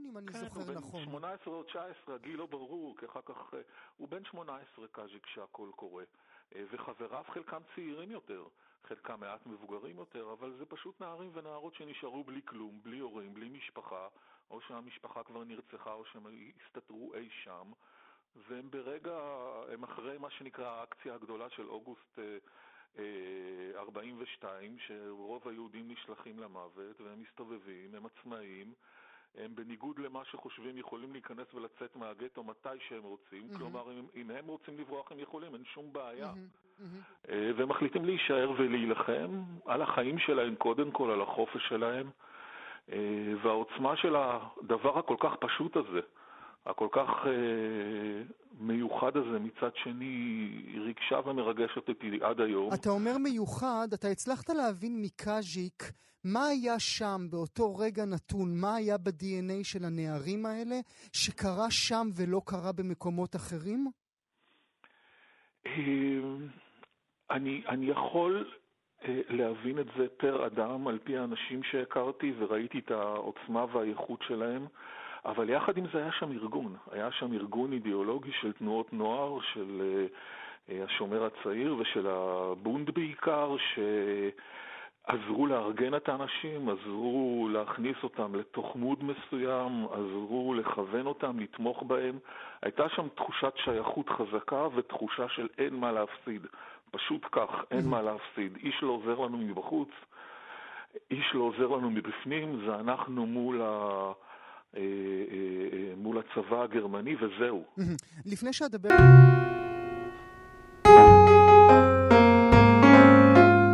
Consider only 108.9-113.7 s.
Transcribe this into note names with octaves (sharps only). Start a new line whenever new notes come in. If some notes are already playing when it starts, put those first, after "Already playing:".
Already playing: F4 F#4
C3
F#2 G#4
G#2
F#2
G#4
G#4
C4
A#3
G#2 A#3
C#4
C4
F4